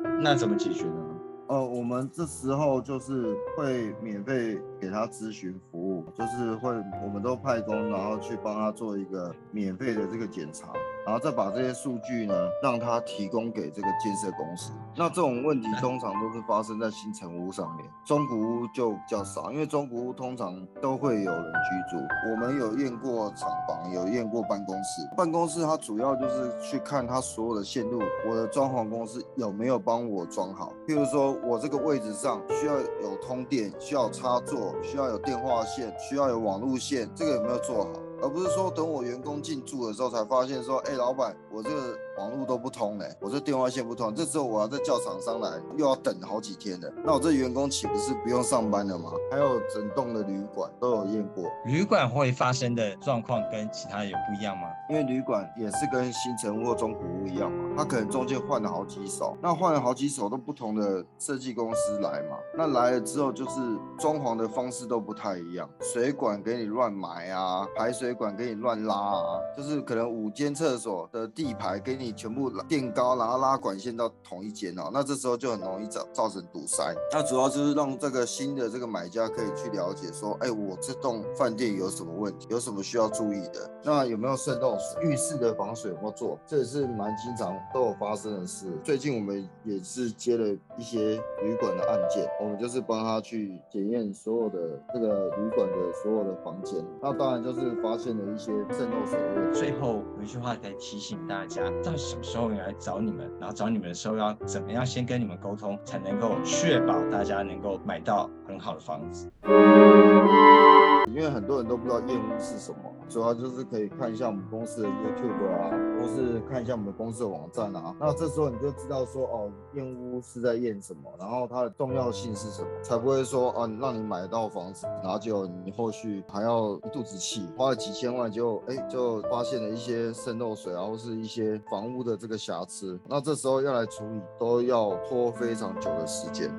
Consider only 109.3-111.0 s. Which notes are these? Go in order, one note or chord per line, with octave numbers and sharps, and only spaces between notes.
G3 G#3 D#4 G4 G#4 C#5
D4 G4 A4 B5 C6